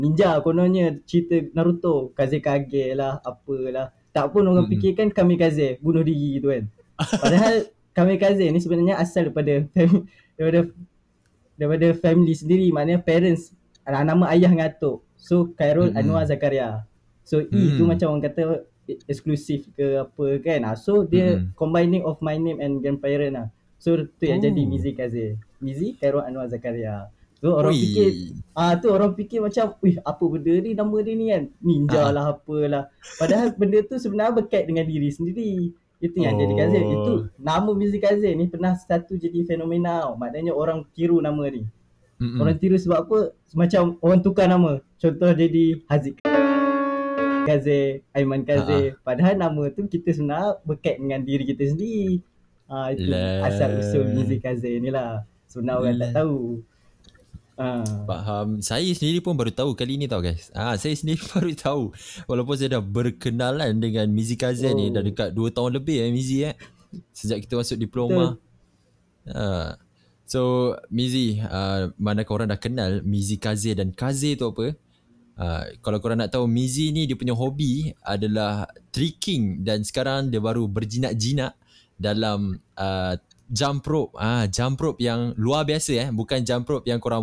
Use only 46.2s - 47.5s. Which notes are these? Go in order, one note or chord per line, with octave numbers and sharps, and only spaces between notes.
D4
C#4
C#4